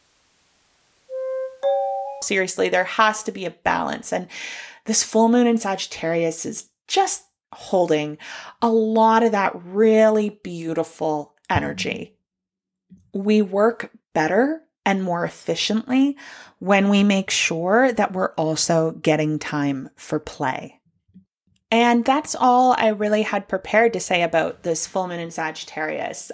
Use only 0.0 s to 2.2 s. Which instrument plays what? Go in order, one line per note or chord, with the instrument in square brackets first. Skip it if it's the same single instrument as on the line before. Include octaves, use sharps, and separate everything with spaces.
[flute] C5
[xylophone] C#5 [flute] G5
[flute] G#5